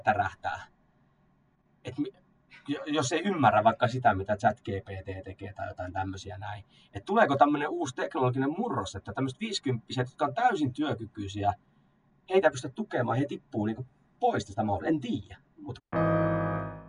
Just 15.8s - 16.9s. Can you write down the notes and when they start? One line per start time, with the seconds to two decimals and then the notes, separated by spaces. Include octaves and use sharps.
15.92 G#1 E3 D#5